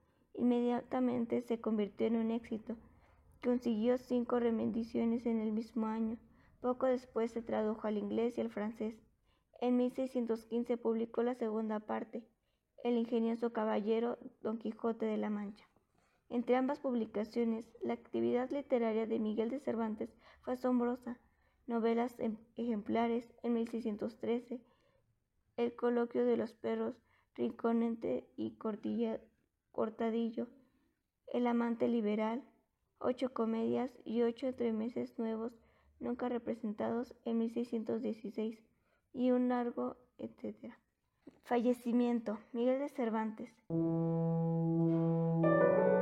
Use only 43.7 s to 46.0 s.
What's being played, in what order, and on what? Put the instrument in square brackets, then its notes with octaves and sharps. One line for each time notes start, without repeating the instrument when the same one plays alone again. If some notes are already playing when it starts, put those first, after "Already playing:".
Already playing: [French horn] E3
E3
[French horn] F#3 [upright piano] D5
[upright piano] B4
A4